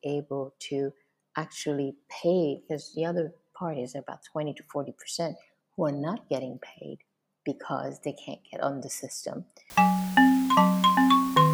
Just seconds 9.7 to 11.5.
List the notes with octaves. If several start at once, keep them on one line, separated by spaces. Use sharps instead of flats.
F#3 G#5
C4
C6
F#3 A5
C6
C4
C#6
D#3 C6